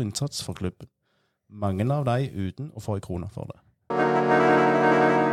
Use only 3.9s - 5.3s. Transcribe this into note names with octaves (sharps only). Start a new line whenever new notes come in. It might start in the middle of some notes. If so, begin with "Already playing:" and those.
Already playing: D3 F#3 A#3
D#4
E4
D#4
E4
D#4
E4
D#4
E4
D#4
E4
D#4
E4
D#4